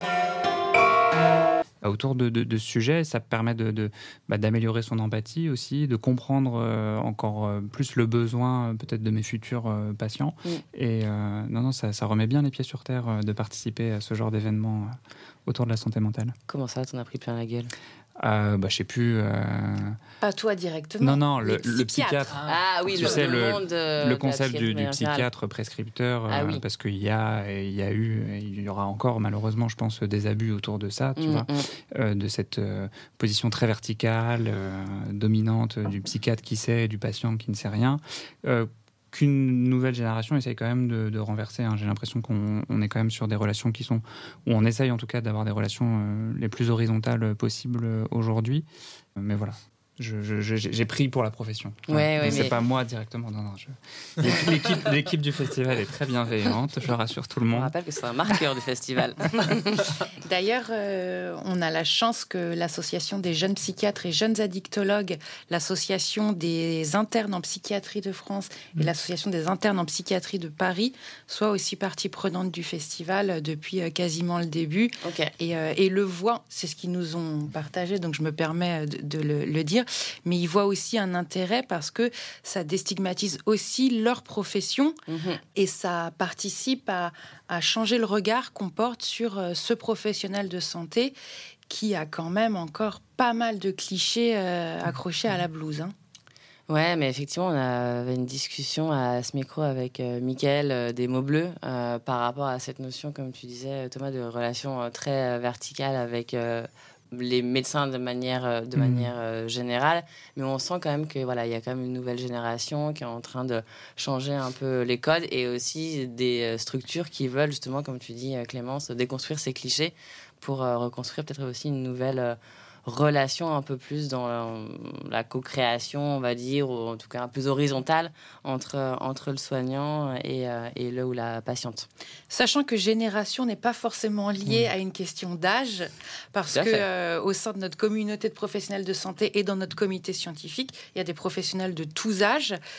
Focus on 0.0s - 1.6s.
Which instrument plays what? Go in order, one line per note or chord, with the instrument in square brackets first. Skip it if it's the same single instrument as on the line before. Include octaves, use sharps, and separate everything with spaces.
[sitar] F2 G3 F#4
[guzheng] F4 [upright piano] G4
[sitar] F3 [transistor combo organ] A#4 E5 F5 [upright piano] C#6 D7
[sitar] A#2 F4 [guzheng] E3